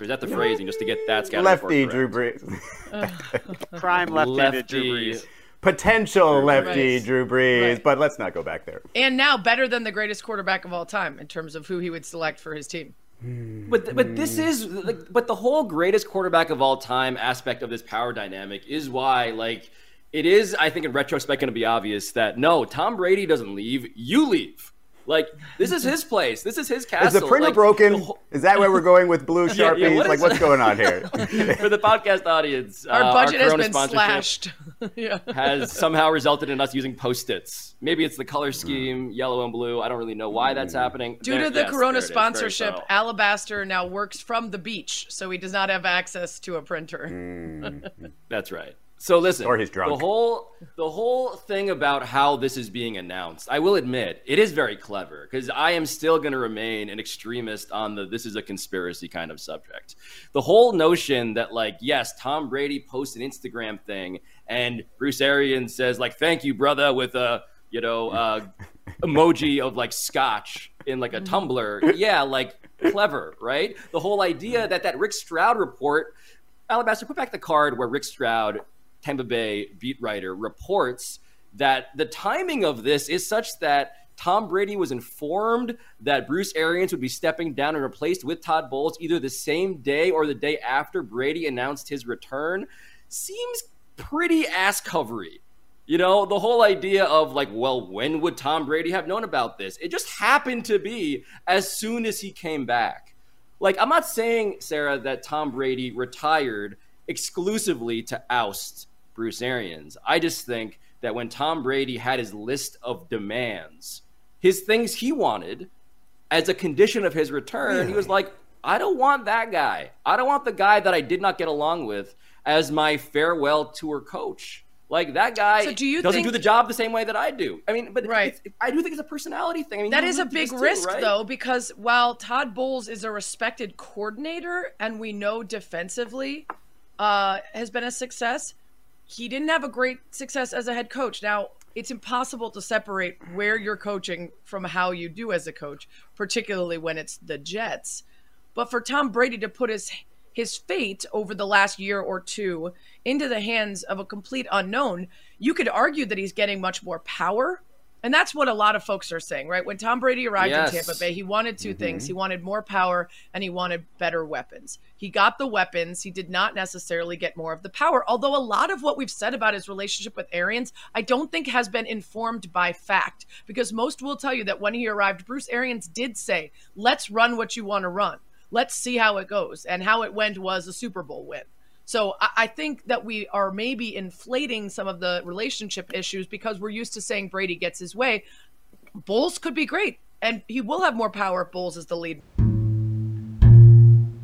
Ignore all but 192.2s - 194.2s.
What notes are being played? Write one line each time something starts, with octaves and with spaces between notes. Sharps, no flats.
A2
A#2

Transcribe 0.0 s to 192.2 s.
Is that the phrasing, just to get that scouting Lefty Drew Brees. Prime lefty Drew Brees. Potential lefty right. Drew Brees, right. but let's not go back there. And now better than the greatest quarterback of all time in terms of who he would select for his team. But but this is like but the whole greatest quarterback of all time aspect of this power dynamic is why like it is, I think, in retrospect, going to be obvious that no, Tom Brady doesn't leave. You leave. Like this is his place. This is his castle. Is the printer like, broken? The whole... Is that where we're going with blue sharpies? yeah, yeah, what like what's going on here? For the podcast audience, our uh, budget our has been slashed. yeah. has somehow resulted in us using post-its. Maybe it's the color scheme, mm. yellow and blue. I don't really know why that's hmm. happening. Due there, to the yes, Corona sponsorship, Alabaster now works from the beach, so he does not have access to a printer. Mm. that's right. So listen, or he's drunk. The whole the whole thing about how this is being announced, I will admit, it is very clever because I am still going to remain an extremist on the this is a conspiracy kind of subject. The whole notion that like yes, Tom Brady posts an Instagram thing and Bruce Arians says like thank you brother with a you know uh, emoji of like scotch in like a tumbler. Yeah, like clever, right? The whole idea that that Rick Stroud report Alabaster, put back the card where Rick Stroud Tampa Bay beat writer, reports that the timing of this is such that Tom Brady was informed that Bruce Arians would be stepping down and replaced with Todd Bowles either the same day or the day after Brady announced his return. Seems pretty ass covery. You know, the whole idea of like, well, when would Tom Brady have known about this? It just happened to be as soon as he came back. Like, I'm not saying, Sarah, that Tom Brady retired exclusively to oust Bruce Arians. I just think that when Tom Brady had his list of demands, his things he wanted as a condition of his return, really? he was like, I don't want that guy. I don't want the guy that I did not get along with as my farewell tour coach. Like that guy so do you doesn't think, do the job the same way that I do. I mean, but right. I do think it's a personality thing. I mean, that is a big risk too, right? though, because while Todd Bowles is a respected coordinator and we know defensively uh, has been a success, he didn't have a great success as a head coach. Now, it's impossible to separate where you're coaching from how you do as a coach, particularly when it's the Jets. But for Tom Brady to put his his fate over the last year or two into the hands of a complete unknown, you could argue that he's getting much more power. And that's what a lot of folks are saying, right? When Tom Brady arrived yes. in Tampa Bay, he wanted 2 mm-hmm. things. He wanted more power and he wanted better weapons. He got the weapons. He did not necessarily get more of the power. Although a lot of what we've said about his relationship with Arians, I don't think has been informed by fact because most will tell you that when he arrived, Bruce Arians did say, let's run what you want to run let's see how it goes. And how it went was a Super Bowl win. So I, I think that we are maybe inflating some of the relationship issues because we're used to saying Brady gets his way. Bowles could be great, and he will have more power if Bowles is the lead